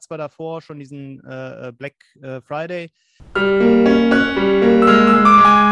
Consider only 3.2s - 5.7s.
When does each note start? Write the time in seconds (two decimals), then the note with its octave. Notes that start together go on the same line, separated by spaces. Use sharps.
3.35 G3 F6
3.60 A#3
3.86 C#4
4.11 C#4 F#6
4.36 G3
4.62 A#3
4.82 E6
4.87 G#3 F6
5.07 E6
5.14 G#3
5.25 D6
5.38 G#3
5.45 G#5